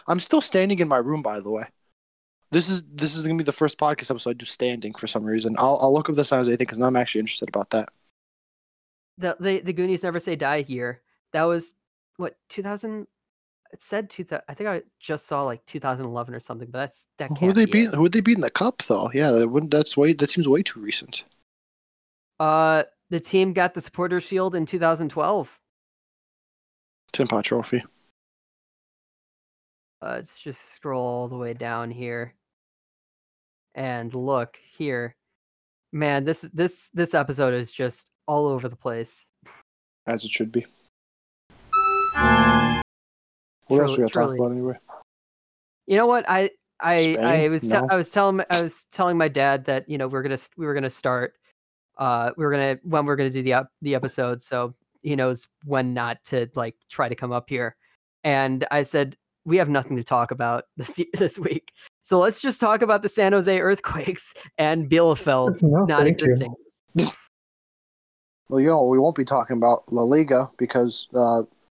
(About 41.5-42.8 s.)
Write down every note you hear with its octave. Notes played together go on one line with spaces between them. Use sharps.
G4 E6
D2 A#2 D#3 A#3 D4 G#5 A5 C6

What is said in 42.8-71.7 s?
What else we got to talk about anyway? You know what? I I I Spain? was te- No. I was telling my- I was telling my dad that you know we're gonna we were gonna start uh we were gonna when we're gonna do the ep- the episode so he knows when not to like try to come up here and I said we have nothing to talk about this this week so let's just talk about the San Jose earthquakes and Bielefeld No, not thank you. existing. Well, you know, we won't be talking about La Liga because uh,